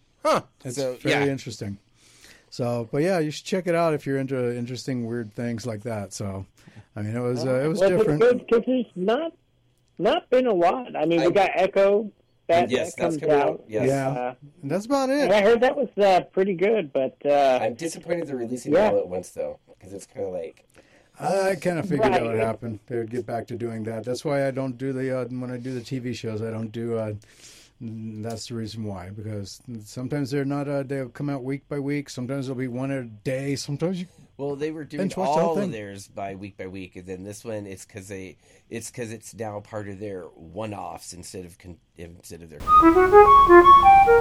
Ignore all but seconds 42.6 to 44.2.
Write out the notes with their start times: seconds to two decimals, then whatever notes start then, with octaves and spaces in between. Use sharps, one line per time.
42.67 D#6
42.81 E4
42.94 F#4
43.10 G#4
43.25 C#6
43.47 F4
43.61 C#6
43.83 G5
44.05 A#4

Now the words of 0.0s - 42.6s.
Huh. It's So, very yeah. interesting. So, but yeah, you should check it out if you're into interesting, weird things like that. So, I mean, it was uh, it was well, different. Because there's not not been a lot. I mean, I- we got Echo that, Yes, that that's comes coming out. out. Yes. Yeah. Uh, And that's about and I heard that was uh, pretty good, but uh, I'm disappointed they're releasing Yeah. it all at once though, because it's kind of like I kind of figured that would Right. happen. They would get back to doing that. That's why I don't do the uh, when I do the TV shows. I don't do. Mm, that's the reason why because sometimes they're not. Uh, they'll come out week by week. Sometimes they'll be one a day. Sometimes you. Well, they were doing Binge watch the all of thing. theirs by week by week, and then this one it's because they it's because it's now part of their one offs instead of con- instead of their